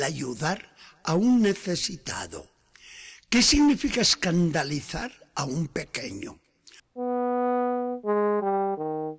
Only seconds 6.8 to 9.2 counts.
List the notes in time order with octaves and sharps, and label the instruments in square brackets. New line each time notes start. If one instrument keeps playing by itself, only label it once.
[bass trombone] B3
G#3
G3
D#3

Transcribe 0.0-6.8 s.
ayudar a un necesitado? ¿Qué significa escandalizar a un pequeño?